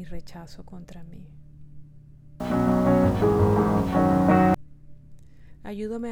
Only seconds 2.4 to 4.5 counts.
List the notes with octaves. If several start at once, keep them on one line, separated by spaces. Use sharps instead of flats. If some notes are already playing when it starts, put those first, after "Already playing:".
Already playing: B1
B2 F#3 C#4
B1
B2 F#3 C#4
G#1
G#2 E3 G#3
G#1
G#2 E3 G#3
F#2
D#3 F#3 C#4 F#4
F#2
D#3 F#3 C#4 F#4